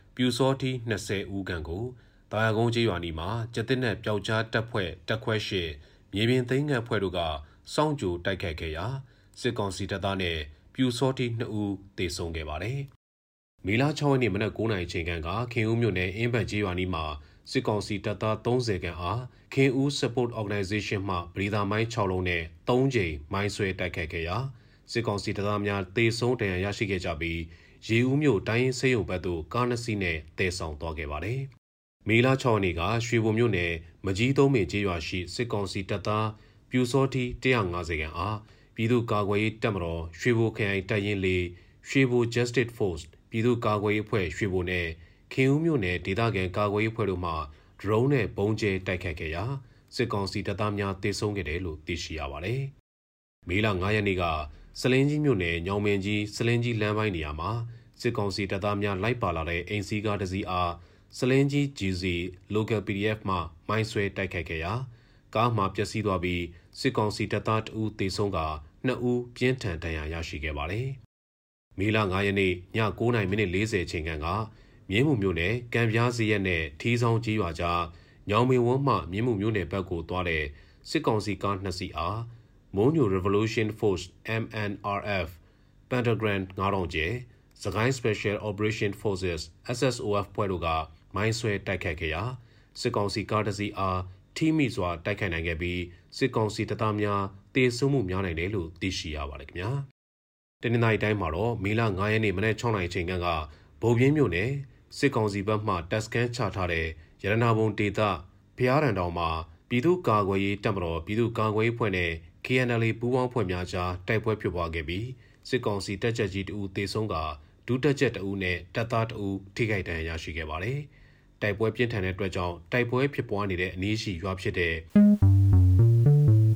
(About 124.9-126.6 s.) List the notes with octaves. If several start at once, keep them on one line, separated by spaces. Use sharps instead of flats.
G#3
G2
F#2
A#2
D3
A2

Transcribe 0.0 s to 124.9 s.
ပြူစောတီ20ဦးခန့်ကို တာယာကုန်းကျေးရွာနီမှာကျက်တစ်နဲ့ပျောက်ကြားတပ်ဖွဲ့တပ်ခွဲရှိမြေပြင်သိမ်းငံဖွဲ့တို့ကစောင့်ကြိုတိုက်ခိုက်ခဲ့ရာစစ်ကောင်စီတပ်သားနဲ့ ပြူစောတီ2ဦးသေဆုံးခဲ့ပါတယ်။ မေလ6ရက်နေ့မနက်9:00နာရီချိန်က ခင်ဦးမြို့နယ်အင်းဘတ်ကျေးရွာနီမှာ စစ်ကောင်စီတပ်သား30ခန့်အား ခင်ဦး Support Organization မှပရိသာမိုင်း6လုံးနဲ့3ကြိမ်မိုင်းဆွဲတိုက်ခိုက်ခဲ့ရာ စစ်ကောင်စီတပ်သားများတေဆုံးဒဏ်ရာရရှိခဲ့ကြပြီးရေဦးမြို့တိုင်းဆေးရုံဘက်သို့ကားနှစ်စီးနဲ့တည်ဆောင်သွားခဲ့ပါတယ်။ မေလ6ရက်နေ့ကရွှေဘုံမြို့နယ် မကြီးသုံးပင်ကျေးရွာရှိစစ်ကောင်စီတပ်သား ပြူစောတီ150ခန့်အား ပြည်သူ့ကာကွယ်ရေးတပ်မတော်ရွှေဘိုခရိုင်တပ်ရင်းလေး ရွှေဘို Justice Force ပြည်သူ့ကာကွယ်ရေးအဖွဲ့ရွှေဘိုနဲ့ ခင်ဦးမြို့နယ်ဒေသခံကာကွယ်ရေးအဖွဲ့တို့မှ drone နဲ့ပုံကျဲတိုက်ခတ်ခဲ့ရာ စစ်ကောင်စီတပ်သားများတေဆုံးခဲ့တယ်လို့သိရှိရပါတယ်။ မေလ9ရက်နေ့က စလင်းကြီးမြို့နယ်ညောင်မင်းကြီးစလင်းကြီးလမ်းပိုင်းနေရာမှာစစ်ကောင်စီတပ်သားများလိုက်ပါလာတဲ့အိမ်စီကားတစ်စီးအား စလင်းကြီး GC Local PDF မှမိုင်းဆွဲတိုက်ခိုက်ခဲ့ရာ ကားမှာပျက်စီးသွားပြီးစစ်ကောင်စီတပ်သားတဦးသေဆုံးကနှစ်ဦးပြင်းထန်ဒဏ်ရာရရှိခဲ့ပါတယ်။ မေလ9ရက်နေ့ည 9:40မိနစ်40ချိန်ခန့်က မြင်းမှုမြို့နယ်ကံပြားစီရက်နဲ့ထီးဆောင်ကြီးရွာကြားညောင်မင်းဝန်းမှမြင်းမှုမြို့နယ်ဘက်ကိုသွားတဲ့စစ်ကောင်စီကားနှစ်စီးအား မုံညို Revolution Force MNRF Pentagram 9000ကျဲ စကိုင်း Special Operation Forces SSOF ဖွဲ့တို့က မိုင်းဆွဲတိုက်ခတ်ခဲ့ရာစစ်ကောင်စီကားတစ်စီးအားထိမိစွာတိုက်ခိုက်နိုင်ခဲ့ပြီးစစ်ကောင်စီတပ်သားများတေဆုံးမှုများနိုင်တယ်လို့သိရှိရပါတယ်ခင်ဗျာ တနင်္လာရီတိုင်းမှာတော့မေလ9ရက်နေ့မနက်6:00နာရီချိန်က ဗိုလ်ပြင်းမြို့နယ်စစ်ကောင်စီဘက်မှတပ်စခန်းချထားတဲ့ရတနာဘုံဒေသဖျားရန်တောင်မှာပြည်သူ့ကာကွယ်ရေးတပ်မတော်ပြည်သူ့ကာကွယ်ရေးဖွဲ့နဲ့ KNL ပူးပေါင်းဖွဲ့များကြားတိုက်ပွဲဖြစ်ပွားခဲ့ပြီး စစ်ကောင်စီတပ်ချက်ကြီးတဦးတေဆုံးကဒုတက်ချက်တဦးနဲ့တပ်သားတဦးထိခိုက်ဒဏ်ရာရရှိခဲ့ပါတယ်။တိုက်ပွဲပြင်းထန်တဲ့အတွက်ကြောင့်တိုက်ပွဲဖြစ်ပွားနေတဲ့အနည်းရှိရွာဖြစ်တဲ့